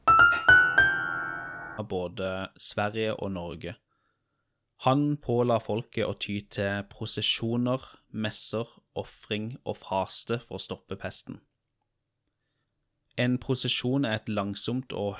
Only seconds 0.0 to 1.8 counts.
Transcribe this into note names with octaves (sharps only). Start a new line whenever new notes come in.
E6
F6
F#6
G6